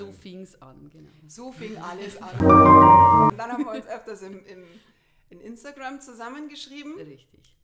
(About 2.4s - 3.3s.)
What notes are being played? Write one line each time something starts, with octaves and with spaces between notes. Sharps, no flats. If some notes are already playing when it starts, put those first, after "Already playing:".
Already playing: F#2 D#3 F#3 C4 D#4
D6
C6
A#5
D3 A3 D#4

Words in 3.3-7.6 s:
Und dann haben wir uns öfters im, im, in Instagram zusammengeschrieben. Richtig.